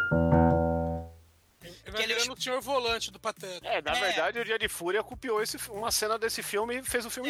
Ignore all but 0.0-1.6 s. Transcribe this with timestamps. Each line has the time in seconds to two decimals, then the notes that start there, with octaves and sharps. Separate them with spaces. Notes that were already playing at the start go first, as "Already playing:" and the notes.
Already playing: F6
0.11 E2
0.32 E2
0.51 E2